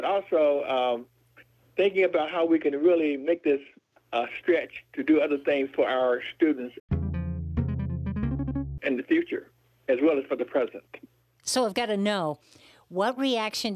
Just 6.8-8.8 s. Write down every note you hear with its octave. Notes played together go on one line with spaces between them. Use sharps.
E2 C#3 G3
G3
F3
E2 C3 A#3
G#3
G3
F3
G3
G#3
C#2 C#3 A#3
C4
C#4
C4
C#4